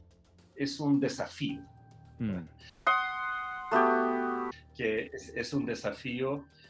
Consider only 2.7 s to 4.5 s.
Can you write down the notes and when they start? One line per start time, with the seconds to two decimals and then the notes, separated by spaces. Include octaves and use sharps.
2.87 F#5 C6 D#6
3.71 A3 B3 F#4 G4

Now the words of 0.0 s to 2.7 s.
es un desafío. Mm.